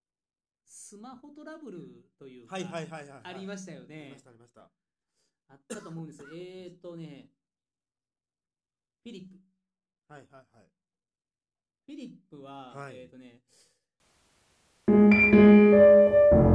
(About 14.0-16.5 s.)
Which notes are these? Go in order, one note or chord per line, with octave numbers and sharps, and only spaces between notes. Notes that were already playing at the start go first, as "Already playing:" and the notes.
G#3
D7
G#3
D5
D5
F1